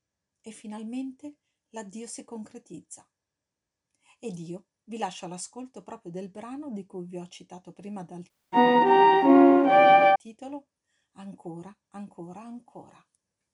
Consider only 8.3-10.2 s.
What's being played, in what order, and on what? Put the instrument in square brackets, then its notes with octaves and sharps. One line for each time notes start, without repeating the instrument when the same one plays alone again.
[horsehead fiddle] B3 A#5
G4 A#5
C#4 F4
D5 G5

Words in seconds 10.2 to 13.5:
titolo Ancora, ancora, ancora.